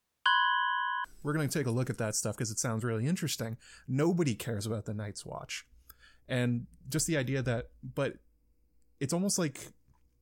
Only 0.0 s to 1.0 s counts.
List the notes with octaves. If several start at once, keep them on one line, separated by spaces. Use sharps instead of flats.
B5 C6 F#6 G#6 F#7 G7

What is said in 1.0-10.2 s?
we're gonna take a look at that stuff because it sounds really interesting. Nobody cares about the Night's Watch, and just the idea that, but it's almost like,